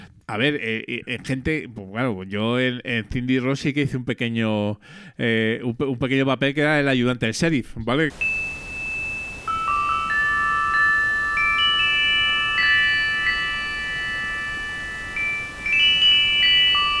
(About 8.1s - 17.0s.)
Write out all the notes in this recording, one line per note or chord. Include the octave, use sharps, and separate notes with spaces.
E7
E6
D6
E6
A6
A6
D7
F#7
E7
B6
A6
B6
D7
D7
E7
F#7
F#7
E7
B6
D6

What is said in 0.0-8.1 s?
A ver, eh, eh, en gente, pues claro, yo en, en Cindy Ross sí que hice un pequeño eh, un, pe- un pequeño papel que era el ayudante del sheriff, ¿vale?